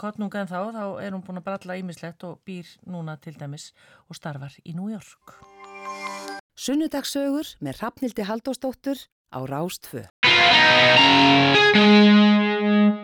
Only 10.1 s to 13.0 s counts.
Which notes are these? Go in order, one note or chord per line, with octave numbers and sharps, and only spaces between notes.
B3 F4
B3 D#4
C#3 A#5
G#4
G#3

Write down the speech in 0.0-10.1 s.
kottnunga en þá, þá er hún búin að bralla ímislegt og býr núna til dæmis og starfar í York. Sunnudagsögur með Hrafnildi Haldósdóttur á Rástfö.